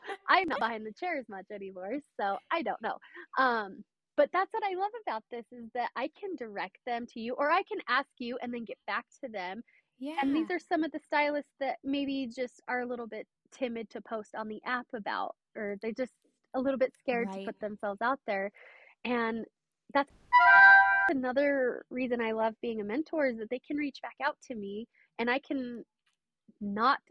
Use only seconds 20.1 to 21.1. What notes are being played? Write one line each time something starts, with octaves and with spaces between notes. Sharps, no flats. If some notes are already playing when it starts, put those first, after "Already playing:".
B5
F5
G5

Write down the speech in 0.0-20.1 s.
I'm not behind the chair as much anymore, so I don't know. Um, but that's what I love about this is that I can direct them to you or I can ask you and then get back to them. Yeah. And these are some of the stylists that maybe just are a little bit timid to post on the app about or they're just a little bit scared right. to put themselves out there. And that's